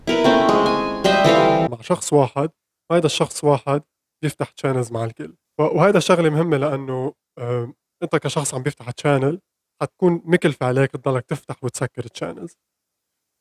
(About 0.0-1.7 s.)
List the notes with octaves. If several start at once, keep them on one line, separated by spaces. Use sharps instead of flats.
E4 A#4 B4
A3 C4 C#4
G#3
G#5
G3 C5 D#5 E5
E3 C4 A4 F5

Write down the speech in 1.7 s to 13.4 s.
مع شخص واحد وهذا الشخص واحد بيفتح channels مع الكل. وهذا الشغله مهمة لأنه أنت كشخص عم بيفتح تشانل حتكون مكلفة عليك تضلك تفتح وتسكر channels